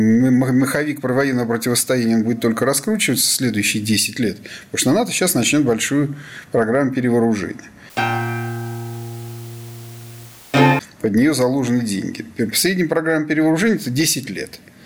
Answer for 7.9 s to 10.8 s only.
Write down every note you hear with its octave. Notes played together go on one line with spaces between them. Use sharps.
A#2 G5
C#3 C4 D4 F4 A4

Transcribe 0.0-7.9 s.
маховик военного противостояния будет только раскручиваться в следующие 10 лет. Потому что НАТО сейчас начнет большую программу перевооружения.